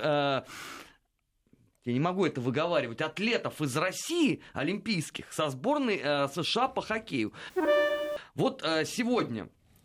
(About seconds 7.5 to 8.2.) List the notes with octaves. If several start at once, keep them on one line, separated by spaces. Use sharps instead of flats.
F#4
D#4
D5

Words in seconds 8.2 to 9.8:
Вот э, сегодня